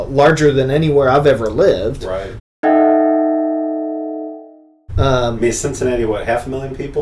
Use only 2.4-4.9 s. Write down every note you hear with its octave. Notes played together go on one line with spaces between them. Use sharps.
D#4 A4 D#5 E5 F#5 G5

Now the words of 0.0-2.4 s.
larger than anywhere i've ever lived Right.